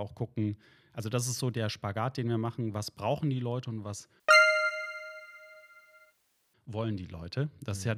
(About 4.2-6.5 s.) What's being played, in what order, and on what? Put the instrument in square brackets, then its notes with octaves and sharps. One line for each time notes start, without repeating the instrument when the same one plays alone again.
[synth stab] D#5 F6 C7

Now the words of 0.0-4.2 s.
auch gucken, also das ist so der Spagat, den wir machen, was brauchen die Leute und was